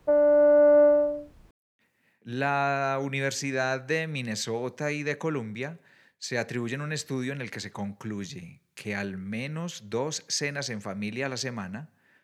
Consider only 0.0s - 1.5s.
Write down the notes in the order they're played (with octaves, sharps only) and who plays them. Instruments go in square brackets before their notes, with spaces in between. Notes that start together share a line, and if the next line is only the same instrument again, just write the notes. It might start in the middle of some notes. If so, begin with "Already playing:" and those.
[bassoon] D4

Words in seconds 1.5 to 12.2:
La Universidad de Minnesota y de Columbia se atribuyen un estudio en el que se concluye que al menos dos cenas en familia a la semana